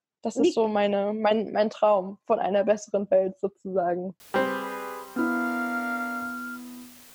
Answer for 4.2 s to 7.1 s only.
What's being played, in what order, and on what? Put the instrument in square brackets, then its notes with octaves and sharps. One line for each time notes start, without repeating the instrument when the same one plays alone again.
[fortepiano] G3 C4 [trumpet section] G#4 B4
[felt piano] B3 E4 [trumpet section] D4 A#4 F5 [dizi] F6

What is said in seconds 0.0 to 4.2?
Das ist so meine, mein, mein Traum von einer besseren Welt sozusagen,